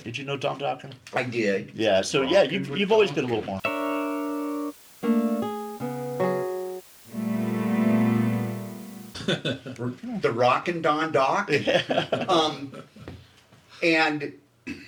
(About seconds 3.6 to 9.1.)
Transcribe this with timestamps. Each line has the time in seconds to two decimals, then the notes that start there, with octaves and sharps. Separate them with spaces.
3.65 D4 A#4 C#5 E5
5.03 A3 A#3 D4
5.42 G#4
5.80 C#3 B3
6.20 F#3 G#4
7.09 A#2 G3 A3 B3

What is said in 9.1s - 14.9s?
the rock and don doc um and